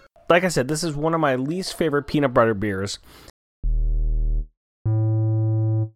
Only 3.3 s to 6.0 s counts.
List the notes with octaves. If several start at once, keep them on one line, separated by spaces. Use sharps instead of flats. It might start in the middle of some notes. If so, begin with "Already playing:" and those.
D#1
A2